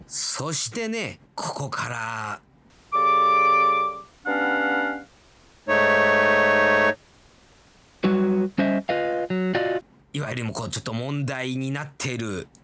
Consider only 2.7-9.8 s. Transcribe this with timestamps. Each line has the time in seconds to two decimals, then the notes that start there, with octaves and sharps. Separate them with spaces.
2.93 C#3 G3 A4 D6
4.26 G3 B3 C#4 D4 F5 F#5
5.68 G#2 A3 D#4 C#5
8.04 F#3 G3 F#4 B4
8.58 G3 C#4 C5 D#5 E5
8.89 F4 B4 D#5 F5
9.30 F#3
9.55 F4 F#4 D5 D#5 F5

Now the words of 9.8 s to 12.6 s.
いわゆるもうこうちょっと問題になっている